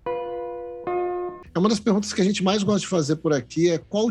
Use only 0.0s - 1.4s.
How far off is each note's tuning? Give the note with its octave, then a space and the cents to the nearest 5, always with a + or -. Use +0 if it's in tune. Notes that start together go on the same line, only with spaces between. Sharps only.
F4 +0 B4 -15
F4 +35 D#5 +0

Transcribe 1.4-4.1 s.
É uma das perguntas que a gente mais gosta de fazer por aqui é qual